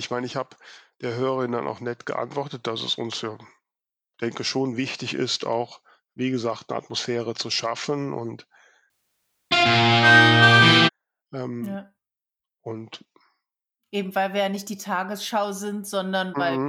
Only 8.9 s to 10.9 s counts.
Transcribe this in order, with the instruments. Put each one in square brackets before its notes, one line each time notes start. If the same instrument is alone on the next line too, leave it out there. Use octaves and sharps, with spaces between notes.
[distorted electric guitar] F4 F5
A#2
[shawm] D#4
G4
[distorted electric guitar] E3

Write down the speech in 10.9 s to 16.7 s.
ähm, ja. und eben weil wir ja nicht die Tagesschau sind, sondern weil mhm.